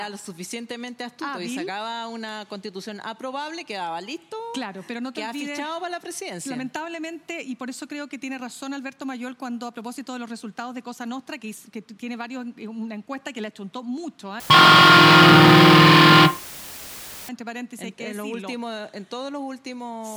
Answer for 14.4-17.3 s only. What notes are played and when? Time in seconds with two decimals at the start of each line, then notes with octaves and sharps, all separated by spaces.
14.50 D#3 F3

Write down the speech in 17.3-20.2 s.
entre paréntesis. En, en, en todos los últimos...